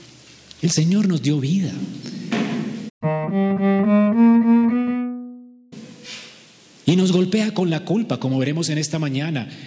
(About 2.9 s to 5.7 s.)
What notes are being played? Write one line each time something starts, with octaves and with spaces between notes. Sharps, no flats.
D#3
G3
G3
G#3
A#3
A#3
B3